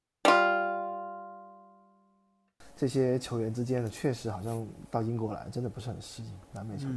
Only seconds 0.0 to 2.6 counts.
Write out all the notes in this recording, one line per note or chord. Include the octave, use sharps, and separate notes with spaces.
G3 F4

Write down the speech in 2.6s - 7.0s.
这些球员之间呢，确实好像到英国来真的不是很适应南美球员。